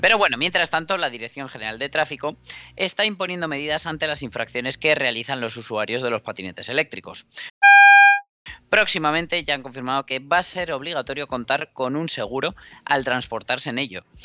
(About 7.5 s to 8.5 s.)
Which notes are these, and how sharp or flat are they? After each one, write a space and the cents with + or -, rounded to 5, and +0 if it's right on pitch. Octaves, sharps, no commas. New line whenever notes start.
G5 +45